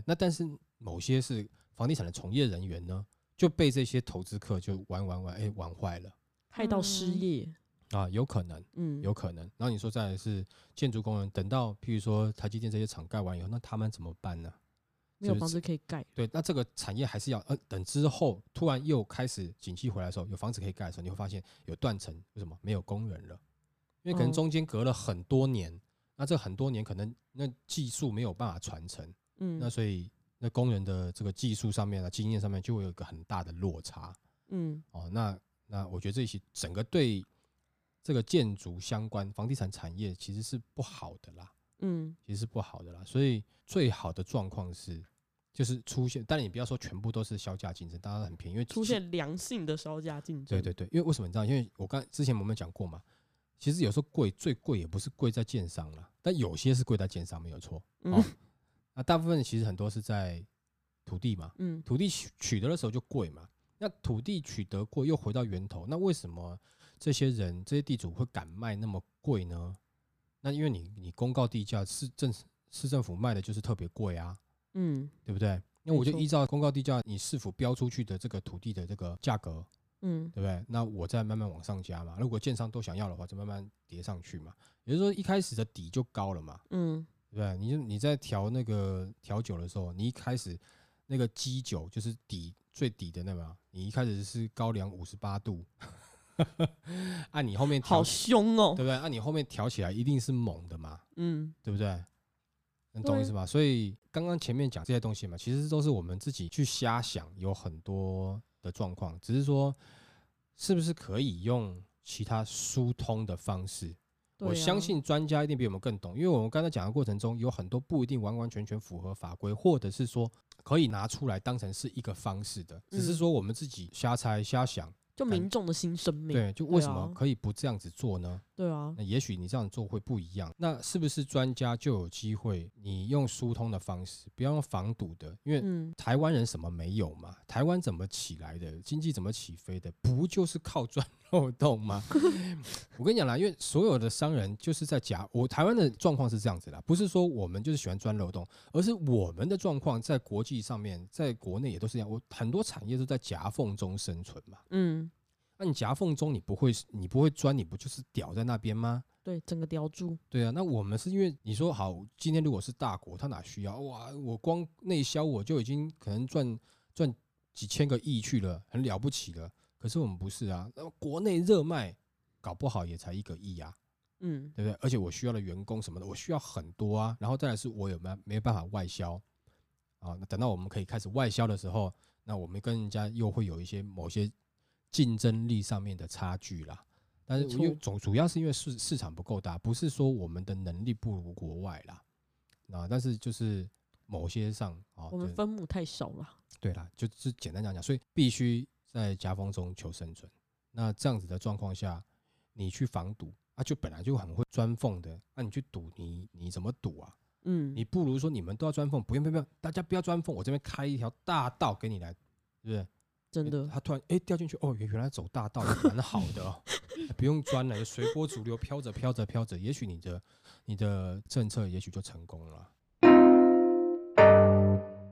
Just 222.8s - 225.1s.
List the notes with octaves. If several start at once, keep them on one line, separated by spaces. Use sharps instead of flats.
C4 D#4 F4
G2 A4 D5 D#5 A#5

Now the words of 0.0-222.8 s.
那但是某些是房地产的从业人员呢，就被这些投资客就玩玩玩，哎，玩坏了，害到失业啊，有可能，嗯，有可能。然后你说再来是建筑工人，等到譬如说台积电这些厂盖完以后，那他们怎么办呢？没有房子可以盖，对，那这个产业还是要呃等之后突然又开始景气回来的时候，有房子可以盖的时候，你会发现有断层，为什么？没有工人了，因为可能中间隔了很多年，嗯、那这很多年可能那技术没有办法传承，嗯，那所以那工人的这个技术上面啊，经验上面就会有一个很大的落差，嗯，哦，那那我觉得这些整个对这个建筑相关房地产产业其实是不好的啦。嗯，其实是不好的啦，所以最好的状况是，就是出现，但你不要说全部都是销价竞争，大家很便宜，因为出现良性的销价竞争。对对对，因为为什么你知道？因为我刚之前我们讲过嘛，其实有时候贵最贵也不是贵在建商啦，但有些是贵在建商没有错。哦，那大部分其实很多是在土地嘛，嗯，土地取取得的时候就贵嘛，那土地取得过又回到源头，那为什么这些人这些地主会敢卖那么贵呢？那因为你你公告地价市政市政府卖的就是特别贵啊，嗯，对不对？那我就依照公告地价，你市府标出去的这个土地的这个价格，嗯，对不对？那我再慢慢往上加嘛。如果建商都想要的话，就慢慢叠上去嘛。也就是说，一开始的底就高了嘛，嗯，对不对？你就你在调那个调酒的时候，你一开始那个基酒就是底最底的那个，你一开始是高粱五十八度。按你后面好凶哦，对不对？按你后面调起来一定是猛的嘛，嗯，对不对？能懂意思吗？所以刚刚前面讲这些东西嘛，其实都是我们自己去瞎想，有很多的状况，只是说是不是可以用其他疏通的方式？我相信专家一定比我们更懂，因为我们刚才讲的过程中有很多不一定完完全全符合法规，或者是说可以拿出来当成是一个方式的，只是说我们自己瞎猜瞎想。就民众的新生命，对，就为什么可以不这样子做呢？对啊，那也许你这样做会不一样。那是不是专家就有机会？你用疏通的方式，不要用防堵的，因为台湾人什么没有嘛？台湾怎么起来的？经济怎么起飞的？不就是靠钻漏洞吗？我跟你讲啦，因为所有的商人就是在夹。我台湾的状况是这样子啦，不是说我们就是喜欢钻漏洞，而是我们的状况在国际上面，在国内也都是这样。我很多产业都在夹缝中生存嘛。嗯。那你夹缝中你不会你不会钻，你不就是吊在那边吗？对，整个吊住。对啊，那我们是因为你说好，今天如果是大国，他哪需要哇？我光内销我就已经可能赚赚几千个亿去了，很了不起了。可是我们不是啊，那国内热卖搞不好也才一个亿啊，嗯，对不对？而且我需要的员工什么的，我需要很多啊。然后再来是我有没有没有办法外销啊？那等到我们可以开始外销的时候，那我们跟人家又会有一些某些。竞争力上面的差距啦，但是因为总主要是因为市市场不够大，不是说我们的能力不如国外啦，啊，但是就是某些上啊，我们分母太少了。对啦，就是简单讲讲，所以必须在夹缝中求生存。那这样子的状况下，你去防堵啊，就本来就很会钻缝的，那你去堵你你怎么堵啊？嗯，你不如说你们都要钻缝，不用不用不用，大家不要钻缝，我这边开一条大道给你来，对不对？真的，他突然哎掉进去哦，原原来走大道也蛮好的哦，不用钻了，随波逐流，飘着飘着飘着，也许你的你的政策也许就成功了。